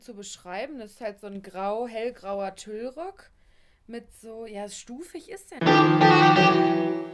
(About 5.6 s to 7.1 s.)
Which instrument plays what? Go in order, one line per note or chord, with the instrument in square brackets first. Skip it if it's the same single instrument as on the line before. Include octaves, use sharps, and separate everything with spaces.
[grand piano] E3
[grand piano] D#3 F3 [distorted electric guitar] G4
[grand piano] D#3 F3 [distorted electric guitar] G4
[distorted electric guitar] F#4
G4
[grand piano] E3 F#3 [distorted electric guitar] G4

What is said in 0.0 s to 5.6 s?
zu beschreiben. Das ist halt so ein grau, hellgrauer Tüllrock. Mit so, ja, stufig ist der